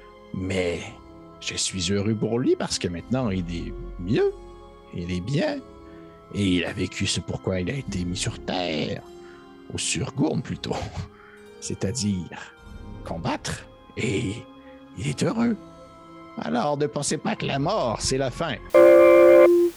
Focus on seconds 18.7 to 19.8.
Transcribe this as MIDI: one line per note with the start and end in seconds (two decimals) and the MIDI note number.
18.74 19.66 65
18.74 19.46 72
18.74 19.46 74